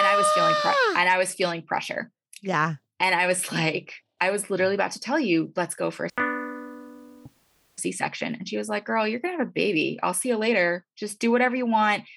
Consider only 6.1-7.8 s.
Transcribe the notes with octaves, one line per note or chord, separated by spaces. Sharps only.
B3 D4